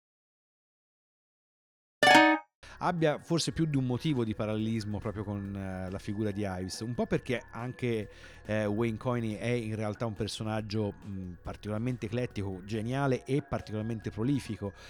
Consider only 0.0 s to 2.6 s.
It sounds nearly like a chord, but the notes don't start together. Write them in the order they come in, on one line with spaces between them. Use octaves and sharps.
D5 F#5 G#5 D#4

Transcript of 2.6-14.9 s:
abbia forse più di un motivo di parallelismo proprio con eh, la figura di Ives. Un po' perché anche eh, Wayne Coney è in realtà un personaggio mh, particolarmente eclettico, geniale e particolarmente prolifico,